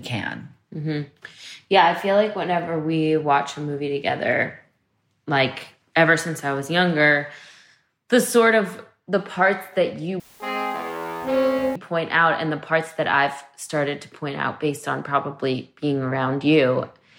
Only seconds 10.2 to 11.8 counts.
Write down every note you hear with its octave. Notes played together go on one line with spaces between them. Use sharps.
G#3 C4 G#4
E2
D2 C4 C#4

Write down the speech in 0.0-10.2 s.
can. Yeah, I feel like whenever we watch a movie together, like ever since I was younger, the sort of the parts that you